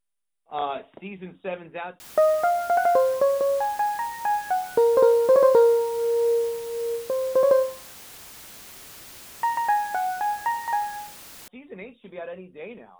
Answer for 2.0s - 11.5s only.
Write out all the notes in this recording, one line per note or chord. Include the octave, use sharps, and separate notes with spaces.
D#5
F5
F5
F#5
F5
C5
C#5
C#5
G#5
G#5
A#5
G#5
F#5
A#4
C5
A#4
C5
C#5
C5
A#4
C5
C5
C#5
C5
A#5
A#5
G#5
F#5
G#5
A#5
A#5
G#5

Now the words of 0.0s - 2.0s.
Uh, season seven's out.